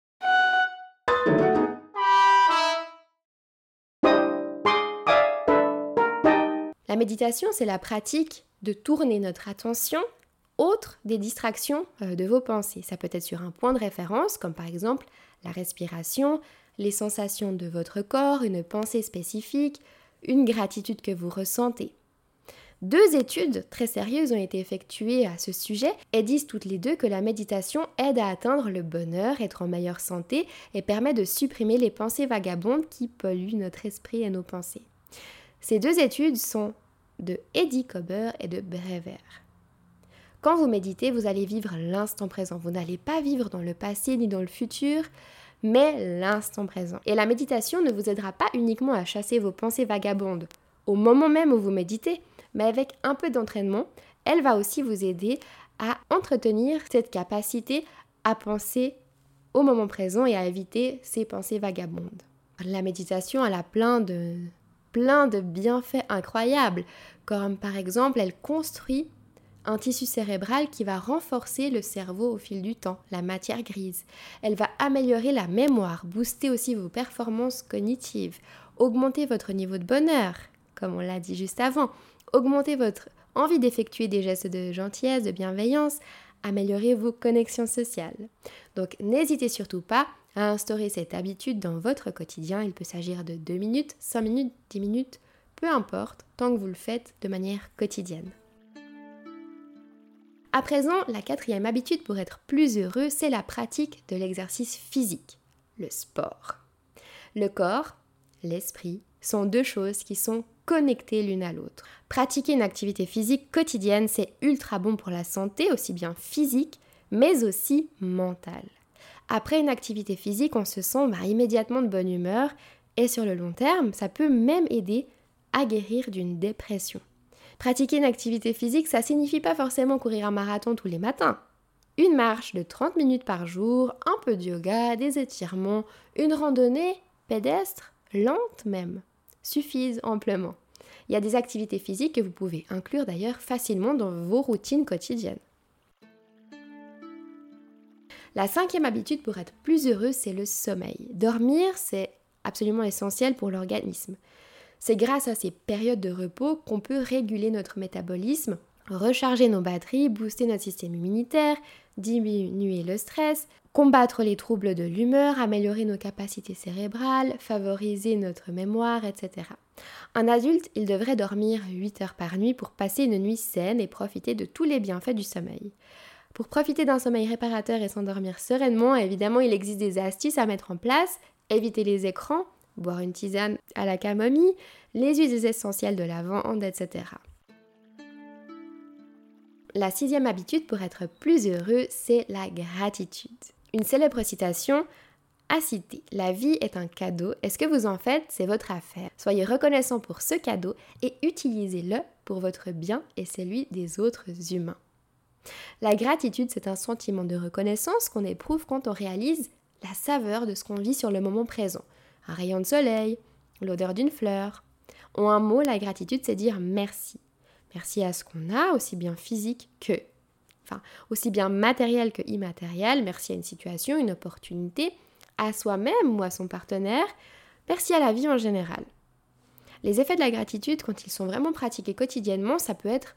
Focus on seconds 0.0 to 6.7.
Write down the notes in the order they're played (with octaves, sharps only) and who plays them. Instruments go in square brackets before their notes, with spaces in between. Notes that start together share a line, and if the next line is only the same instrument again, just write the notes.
[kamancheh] F#5
[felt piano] B4 C6 D#6 A6
D3 D#3 F#3 A3 E4
A3 F#4 F#5
B3 D#4 G#4
[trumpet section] G4 G5 B5
D#4 E4
[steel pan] D4 E4 G4 C5 D#5 D#6
G#4 C6 D6 D#6
D5 E5 F5 G#5 D6 D#6
D4 A4 B4 E5
A#4
D#4 G4 D#5 G5 A5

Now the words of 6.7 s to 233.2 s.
La méditation c'est la pratique de tourner notre attention autre des distractions euh, de vos pensées. Ça peut être sur un point de référence comme par exemple la respiration, les sensations de votre corps, une pensée spécifique, une gratitude que vous ressentez. Deux études très sérieuses ont été effectuées à ce sujet et disent toutes les deux que la méditation aide à atteindre le bonheur, être en meilleure santé et permet de supprimer les pensées vagabondes qui polluent notre esprit et nos pensées. Ces deux études sont de Eddie Cober et de Brever. Quand vous méditez, vous allez vivre l'instant présent. Vous n'allez pas vivre dans le passé ni dans le futur, mais l'instant présent. Et la méditation ne vous aidera pas uniquement à chasser vos pensées vagabondes au moment même où vous méditez, mais avec un peu d'entraînement, elle va aussi vous aider à entretenir cette capacité à penser au moment présent et à éviter ces pensées vagabondes. La méditation, elle a plein de, plein de bienfaits incroyables, comme par exemple, elle construit un tissu cérébral qui va renforcer le cerveau au fil du temps, la matière grise. Elle va améliorer la mémoire, booster aussi vos performances cognitives, augmenter votre niveau de bonheur, comme on l'a dit juste avant, augmenter votre envie d'effectuer des gestes de gentillesse, de bienveillance, améliorer vos connexions sociales. Donc n'hésitez surtout pas à instaurer cette habitude dans votre quotidien. Il peut s'agir de 2 minutes, 5 minutes, 10 minutes, peu importe, tant que vous le faites de manière quotidienne. À présent, la quatrième habitude pour être plus heureux, c'est la pratique de l'exercice physique, le sport. Le corps, l'esprit sont deux choses qui sont connectées l'une à l'autre. Pratiquer une activité physique quotidienne, c'est ultra bon pour la santé, aussi bien physique, mais aussi mentale. Après une activité physique, on se sent bah, immédiatement de bonne humeur et sur le long terme, ça peut même aider à guérir d'une dépression. Pratiquer une activité physique, ça signifie pas forcément courir un marathon tous les matins. Une marche de 30 minutes par jour, un peu de yoga, des étirements, une randonnée pédestre, lente même, suffisent amplement. Il y a des activités physiques que vous pouvez inclure d'ailleurs facilement dans vos routines quotidiennes. La cinquième habitude pour être plus heureux, c'est le sommeil. Dormir, c'est absolument essentiel pour l'organisme. C'est grâce à ces périodes de repos qu'on peut réguler notre métabolisme, recharger nos batteries, booster notre système immunitaire, diminuer le stress, combattre les troubles de l'humeur, améliorer nos capacités cérébrales, favoriser notre mémoire, etc. Un adulte, il devrait dormir 8 heures par nuit pour passer une nuit saine et profiter de tous les bienfaits du sommeil. Pour profiter d'un sommeil réparateur et s'endormir sereinement, évidemment, il existe des astuces à mettre en place. Éviter les écrans, boire une tisane à la camomille, les huiles essentielles de lavande, etc. La sixième habitude pour être plus heureux, c'est la gratitude. Une célèbre citation a cité La vie est un cadeau et ce que vous en faites, c'est votre affaire. Soyez reconnaissant pour ce cadeau et utilisez-le pour votre bien et celui des autres humains. La gratitude, c'est un sentiment de reconnaissance qu'on éprouve quand on réalise la saveur de ce qu'on vit sur le moment présent un rayon de soleil, l'odeur d'une fleur. En un mot, la gratitude, c'est dire merci. Merci à ce qu'on a, aussi bien physique que, aussi bien matériel que immatériel. Merci à une situation, une opportunité, à soi-même ou à son partenaire. Merci à la vie en général. Les effets de la gratitude, quand ils sont vraiment pratiqués quotidiennement, ça peut être